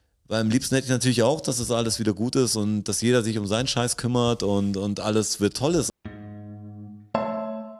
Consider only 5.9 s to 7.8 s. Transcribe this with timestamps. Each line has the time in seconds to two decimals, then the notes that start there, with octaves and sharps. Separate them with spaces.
6.06 G#2
7.15 A3 C#5 E5 A5 C6